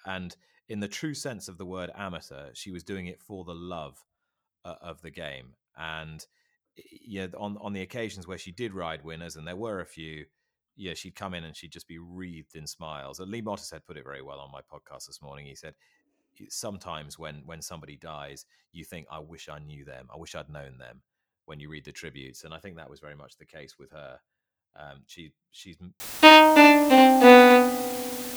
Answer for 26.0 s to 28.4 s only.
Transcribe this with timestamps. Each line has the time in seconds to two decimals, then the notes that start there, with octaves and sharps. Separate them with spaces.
26.23 D#4
26.56 D4
26.90 C4
27.22 B3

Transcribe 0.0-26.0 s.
And in the true sense of the word amateur, she was doing it for the love uh, of the game. And yeah, on on the occasions where she did ride winners, and there were a few, yeah, she'd come in and she'd just be wreathed in smiles. And Lee had put it very well on my podcast this morning. He said, sometimes when when somebody dies, you think, I wish I knew them. I wish I'd known them. When you read the tributes, and I think that was very much the case with her. Um, she she's